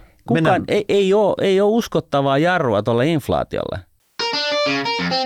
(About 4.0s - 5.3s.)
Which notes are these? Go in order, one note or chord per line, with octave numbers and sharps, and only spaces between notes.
A#4
D4
D5
C#3
A#4
F2
C4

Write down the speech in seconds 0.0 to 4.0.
Kukaan, ei, ei, ole, ei ole uskottavaa jarrua tuolle inflaatiolle.